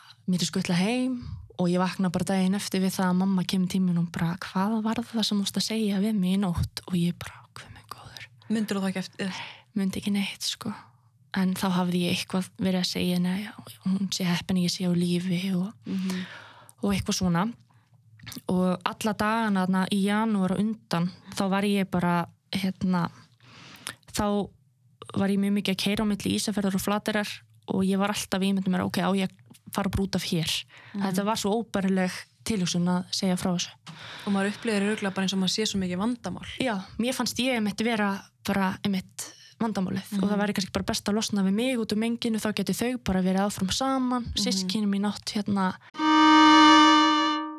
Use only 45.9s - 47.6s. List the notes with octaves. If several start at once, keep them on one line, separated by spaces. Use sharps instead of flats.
D#4 D5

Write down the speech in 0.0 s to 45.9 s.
mér er skuttla heim og ég vakna bara daginn eftir við það að mamma kemur tímin og bara hvað var það sem þú múst að segja við mig í nótt? Og ég bara, hvað með góður. Myndur þú það ekki eftir myndi ekki neitt sko. En þá hafði ég eitthvað verið að segja að hún sé heppin ég sé á lífi og, og eitthvað svona. Og alla dagana í janúar og undan þá var ég bara hérna þá var ég mjög mikið að keira á milli Ísafjörðar og Flaterar og ég var alltaf ímyndum mér ok, á ég fara að brúta af hér. Þetta var svo óbærileg tilhugsun að segja frá þessu. Og maður upplifir örgulega bara eins og maður sé svo mikið vandamál. Já, mér fannst ég einmitt vera bara einmitt vandamálið. Og það væri kannski bara best að losna við mig út um menginu þá geti þau bara verið áfram saman mm -hmm. mín átt hérna